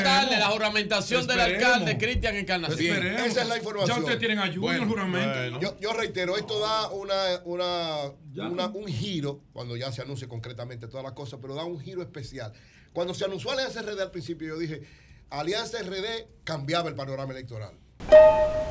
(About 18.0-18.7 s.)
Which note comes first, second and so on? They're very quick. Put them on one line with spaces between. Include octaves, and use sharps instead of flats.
G5 D#5 A5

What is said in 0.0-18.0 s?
tarde, la juramentación del Esperemos. alcalde Cristian Encarnación. Esperemos. Esa es la información. Ya ustedes tienen ayuda en el Bueno, juramento. bueno. Yo, yo reitero, esto da una, una, una- un giro, cuando ya se anuncie concretamente todas las cosas, pero da un giro especial. Cuando se anunció Alianza RD al principio, yo dije, Alianza RD cambiaba el panorama electoral.